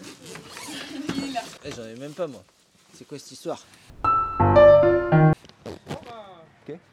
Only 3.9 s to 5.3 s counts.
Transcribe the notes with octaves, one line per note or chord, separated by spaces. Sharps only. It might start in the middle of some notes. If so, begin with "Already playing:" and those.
E6
G1
D5
F4
D#3